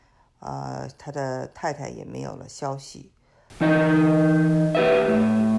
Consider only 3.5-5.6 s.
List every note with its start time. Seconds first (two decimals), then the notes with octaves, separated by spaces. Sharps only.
3.61 E3 D#4 D#5
4.75 G4 B4 E5
5.08 A2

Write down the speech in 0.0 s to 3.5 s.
啊，他的太太也没有了消息，